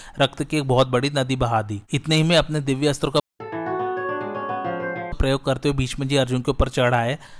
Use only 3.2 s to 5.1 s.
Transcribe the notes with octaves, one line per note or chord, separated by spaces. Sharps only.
A4
E3
F#4
B3
C#5
D4
G#3
C#4
B3
F3
C5
F3